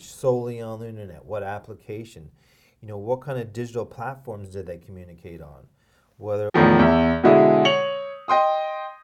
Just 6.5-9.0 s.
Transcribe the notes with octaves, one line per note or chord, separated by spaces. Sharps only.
E2 A2 D#3 F3
E2 E5
B2 D3 G#3 E4 G#4 D#6
C#5 C#7 F7 F#7
D#5 G5 C6 D#6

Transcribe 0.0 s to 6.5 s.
solely on the internet. What application? You know, what kind of digital platforms did they communicate on? Whether